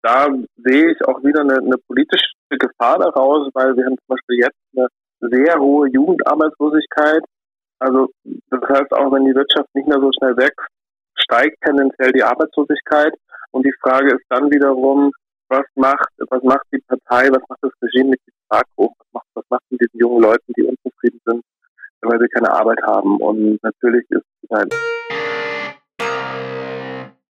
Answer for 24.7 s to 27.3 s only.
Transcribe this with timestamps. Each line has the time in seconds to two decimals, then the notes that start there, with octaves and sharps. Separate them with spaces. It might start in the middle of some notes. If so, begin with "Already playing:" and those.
24.71 A#4
25.10 C#3 D4
26.00 C2 A#3 A#5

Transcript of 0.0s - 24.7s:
da sehe ich auch wieder eine, eine politische Gefahr daraus, weil wir haben zum Beispiel jetzt eine sehr hohe Jugendarbeitslosigkeit. Also das heißt, auch wenn die Wirtschaft nicht mehr so schnell wächst, steigt tendenziell die Arbeitslosigkeit. Und die Frage ist dann wiederum, was macht, was macht die Partei, was macht das Regime mit Vakuum, was macht, was macht mit diesen jungen Leuten, die unzufrieden sind, weil sie keine Arbeit haben. Und natürlich ist ein